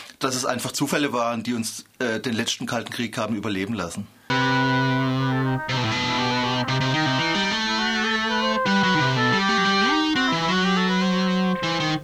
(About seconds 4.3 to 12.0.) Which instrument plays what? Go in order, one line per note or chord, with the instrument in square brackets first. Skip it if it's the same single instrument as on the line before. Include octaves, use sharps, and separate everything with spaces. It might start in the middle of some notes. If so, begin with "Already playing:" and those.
Already playing: [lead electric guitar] C3 [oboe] B4
[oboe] B4
A4
D#4
D#4
[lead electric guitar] C3 [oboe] D#4
[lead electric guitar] B2
[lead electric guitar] A2 [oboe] E4
[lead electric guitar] B2
[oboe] E4
G4
B4
G4
D#4
C4
[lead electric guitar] C3 [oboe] D#4
[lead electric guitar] C3
D#3
C3
E3
G3
A3
[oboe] E4
F#4
F#4
A4
A4
B4
C5
C5
[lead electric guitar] G3 [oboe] B4
[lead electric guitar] F#3
D#3
C3
[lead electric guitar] B2 [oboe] A4
[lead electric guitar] G3
[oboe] G4
[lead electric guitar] A3
F#3
G3
D#4
[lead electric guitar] C4 [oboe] F#4
[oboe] E4
[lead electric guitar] E3
[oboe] E4
[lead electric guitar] F#3 [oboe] F#4
[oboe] G4
A4
B4
C5
[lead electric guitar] E3
D#3